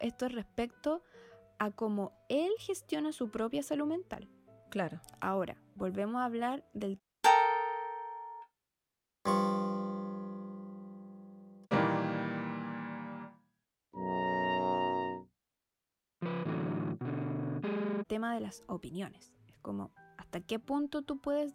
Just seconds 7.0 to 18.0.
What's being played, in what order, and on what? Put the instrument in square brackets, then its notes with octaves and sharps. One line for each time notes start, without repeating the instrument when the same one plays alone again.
[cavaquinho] A4 A#4 G5 D#6
[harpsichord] G2 F3 C#6
[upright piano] A#2 D#3 E3 G3 A#3
[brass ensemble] B1 F#2 A#5
[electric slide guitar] F3 B4
A2 D3 E3 F#3
B2 D3
G#3 G4 G#4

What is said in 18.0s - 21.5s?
tema de las opiniones. Es como, ¿hasta qué punto tú puedes